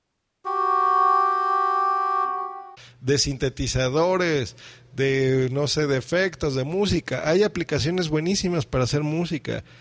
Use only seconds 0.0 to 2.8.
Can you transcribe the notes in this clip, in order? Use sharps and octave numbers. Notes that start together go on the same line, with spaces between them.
F#4 G4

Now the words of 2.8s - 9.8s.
de sintetizadores, de, no sé, de efectos, de música. Hay aplicaciones buenísimas para hacer música.